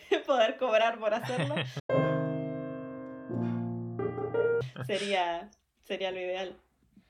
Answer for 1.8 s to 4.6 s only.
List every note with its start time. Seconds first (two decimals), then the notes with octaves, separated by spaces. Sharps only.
1.89 C3 D#3 C5
3.29 A#2 F3
3.99 G4
4.18 G4
4.34 A#4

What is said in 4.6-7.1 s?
sería, sería lo ideal.